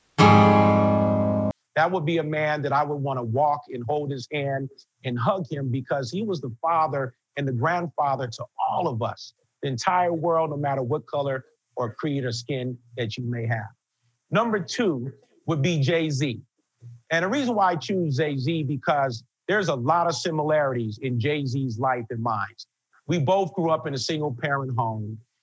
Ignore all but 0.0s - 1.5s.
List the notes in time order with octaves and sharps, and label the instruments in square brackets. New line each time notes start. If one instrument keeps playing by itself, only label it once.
[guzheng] F2 G#2 G3 G#3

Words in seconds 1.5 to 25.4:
That would be a man that I would want to walk and hold his hand and hug him because he was the father and the grandfather to all of us, the entire world, no matter what color or creed or skin that you may have. Number two would be Jay Z. And the reason why I choose Jay Z because there's a lot of similarities in Jay Z's life and mine. We both grew up in a single parent home.